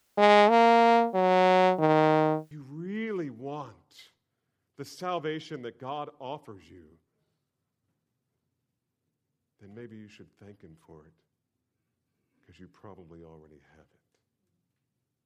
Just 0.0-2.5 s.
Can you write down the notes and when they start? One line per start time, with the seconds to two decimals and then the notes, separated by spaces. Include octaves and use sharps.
0.18 G#3
0.50 A#3
1.14 F#3
1.79 D#3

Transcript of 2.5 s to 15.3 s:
you really want the salvation that God offers you, then maybe you should thank Him for it because you probably already have it.